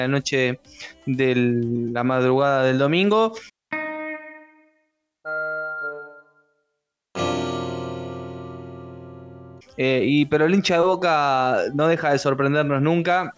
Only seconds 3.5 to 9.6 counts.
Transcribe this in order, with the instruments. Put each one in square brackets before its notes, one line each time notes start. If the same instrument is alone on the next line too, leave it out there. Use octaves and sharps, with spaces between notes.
[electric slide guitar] D#4
[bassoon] D#3 [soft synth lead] F6
[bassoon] D3
[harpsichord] F#2 C3 F3 D4